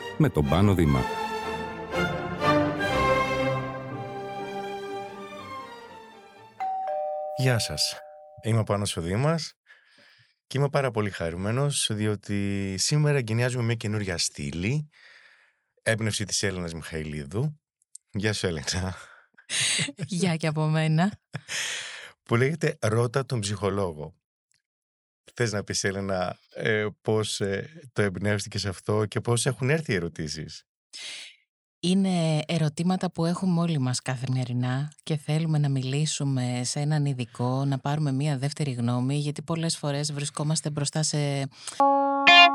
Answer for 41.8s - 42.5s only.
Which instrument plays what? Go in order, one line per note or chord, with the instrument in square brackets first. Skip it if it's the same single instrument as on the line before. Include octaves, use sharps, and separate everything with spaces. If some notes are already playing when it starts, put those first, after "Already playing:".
Already playing: [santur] C#4
[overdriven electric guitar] F4